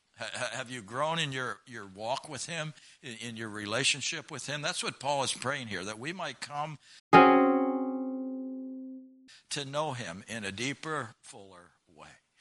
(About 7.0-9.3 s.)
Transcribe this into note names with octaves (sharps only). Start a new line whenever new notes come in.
C4 C#4 F#4 G#4